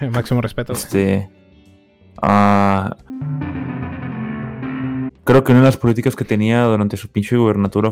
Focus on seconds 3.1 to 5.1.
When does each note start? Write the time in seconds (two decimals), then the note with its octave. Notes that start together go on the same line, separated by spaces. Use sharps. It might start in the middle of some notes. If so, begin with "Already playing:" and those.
Already playing: C4
3.21 D3
3.41 F2 D4
3.55 C4
3.62 C3
3.68 B3
3.82 F2 B3
3.92 C4
4.02 C3 B3
4.12 A3
4.22 D2
4.42 C3
4.62 D2 C4
4.83 C3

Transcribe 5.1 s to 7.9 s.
creo que una de las políticas que tenía durante su pinche gubernatura